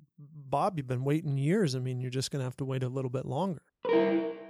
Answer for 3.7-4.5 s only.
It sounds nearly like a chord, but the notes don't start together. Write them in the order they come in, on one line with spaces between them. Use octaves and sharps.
B4 A#4 E4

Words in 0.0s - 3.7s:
Bob, you've been waiting years. I mean, you're just going to have to wait a little bit longer.